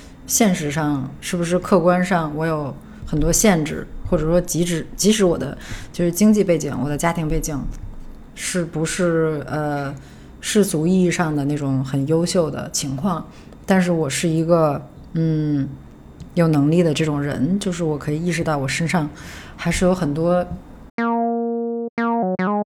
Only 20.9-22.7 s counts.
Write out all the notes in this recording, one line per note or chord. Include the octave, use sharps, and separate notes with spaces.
A#3
A#3
F#3
F#3
G#3